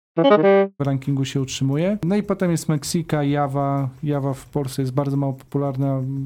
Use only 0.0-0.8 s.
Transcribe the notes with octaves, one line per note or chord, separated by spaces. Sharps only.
E3
C#4
G#3
D#3
G3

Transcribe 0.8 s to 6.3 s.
rankingu się utrzymuje. No i potem jest Meksika, Java. Java w Polsce jest bardzo mało popularna,